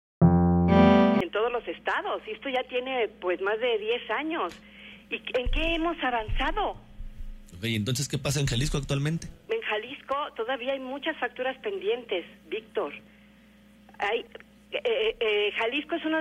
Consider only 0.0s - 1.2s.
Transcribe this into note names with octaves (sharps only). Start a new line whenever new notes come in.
F2
G3 A3 B3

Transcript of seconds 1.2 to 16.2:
en todos los estados. Y esto ya tiene pues más de 10 años. ¿Y en qué hemos avanzado? ¿Y entonces qué pasa en Jalisco actualmente? En Jalisco todavía hay muchas facturas pendientes, Víctor. Hay, eh, eh, Jalisco es uno